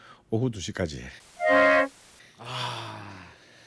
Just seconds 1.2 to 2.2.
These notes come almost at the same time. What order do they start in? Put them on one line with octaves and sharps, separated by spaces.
F5 D#5 C5 C#4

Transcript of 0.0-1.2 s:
오후 2시까지